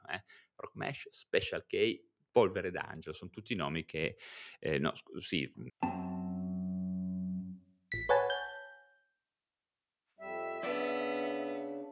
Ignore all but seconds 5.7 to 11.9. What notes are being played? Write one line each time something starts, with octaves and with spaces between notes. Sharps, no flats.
F#2 C4 A5
A1 B6
B4 C#5 F#5 G#5 A5
G6
F2 G3 E5
C#3 B3 D4 D5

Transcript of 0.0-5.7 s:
Eh? Rock Mesh, Special K, polvere d'angelo, sono tutti nomi che, eh, no, sì,